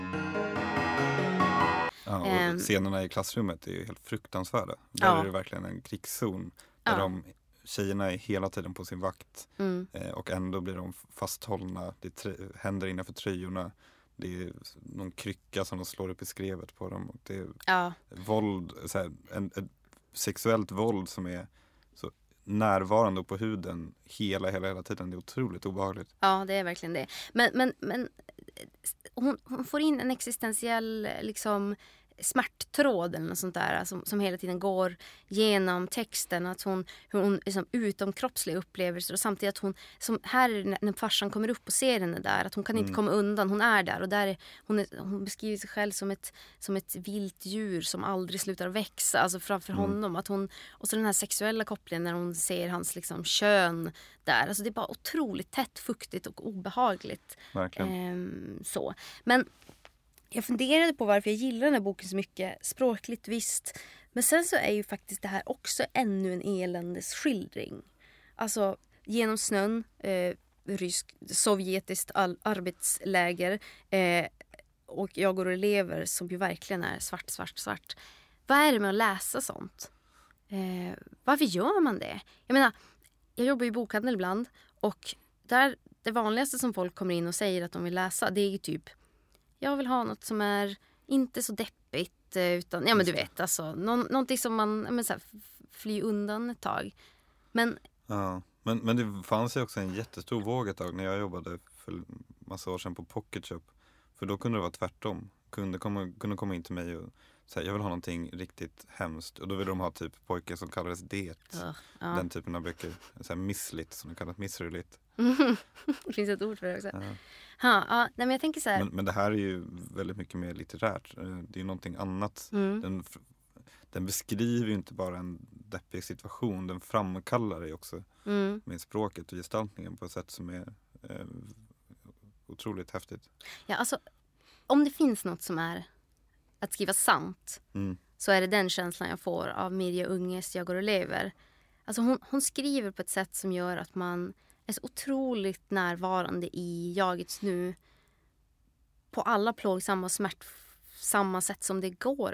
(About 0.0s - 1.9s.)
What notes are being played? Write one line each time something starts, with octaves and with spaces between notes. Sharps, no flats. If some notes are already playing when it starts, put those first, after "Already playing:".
Already playing: F#2
D#3
G#3
E2
E2
C#3
F#3
E2 C#6
E2 B5